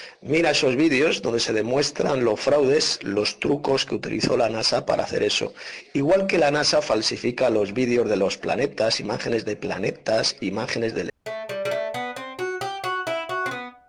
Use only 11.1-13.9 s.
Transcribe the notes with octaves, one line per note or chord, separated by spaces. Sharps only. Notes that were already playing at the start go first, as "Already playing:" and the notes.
A3
G3
G3
A3
B3
C4
F#4
G4
F#4
E4
F#4
C4
B3